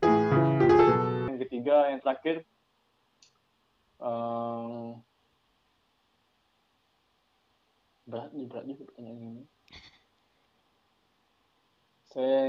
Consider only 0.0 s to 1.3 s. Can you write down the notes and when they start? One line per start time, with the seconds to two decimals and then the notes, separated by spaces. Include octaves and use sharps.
0.02 A2 E3 G#4
0.31 C#3 E3
0.60 A#2 F3 G4
0.69 G#4
0.79 A4
0.88 B2 F#3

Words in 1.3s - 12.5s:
yang ketiga yang terakhir em, berat nih berat juga pertanyaan ini saya